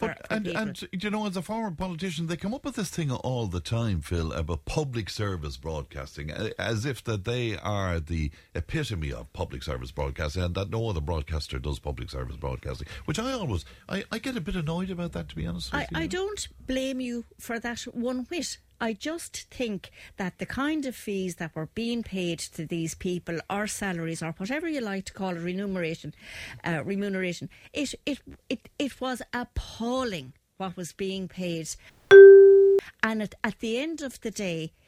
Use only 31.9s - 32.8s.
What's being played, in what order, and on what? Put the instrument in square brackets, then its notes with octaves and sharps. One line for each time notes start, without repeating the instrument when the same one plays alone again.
[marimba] G4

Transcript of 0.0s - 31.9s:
for, But, for and, people. and you know, as a former politician, they come up with this thing all the time, Phil, about public service broadcasting, as if that they are the epitome of public service broadcasting, and that no other broadcaster does public service broadcasting. Which I always, I, I get a bit annoyed about that, to be honest. With I, you. I don't blame you for that one whit. I just think that the kind of fees that were being paid to these people, or salaries, or whatever you like to call it, remuneration, uh, remuneration, it, it it it was appalling what was being paid,